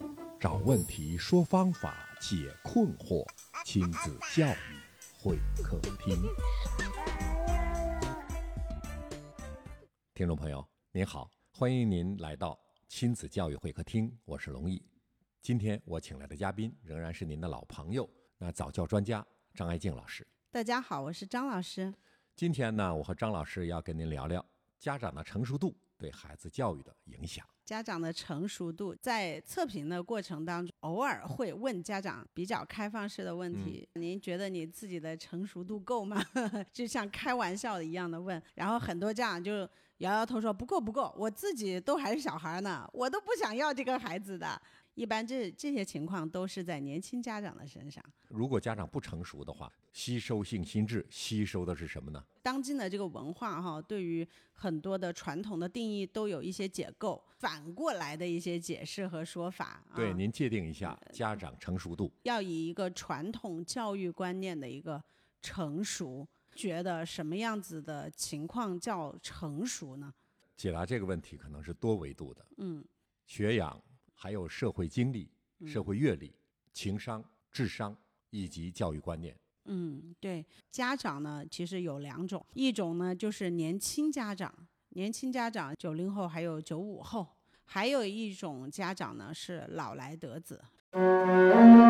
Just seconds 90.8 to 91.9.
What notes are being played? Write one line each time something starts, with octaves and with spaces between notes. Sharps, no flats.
F#3
F#3
A#3